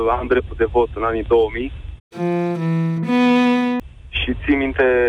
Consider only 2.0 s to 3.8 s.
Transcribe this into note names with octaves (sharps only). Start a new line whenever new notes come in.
F3
E3
B3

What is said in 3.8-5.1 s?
și țin minte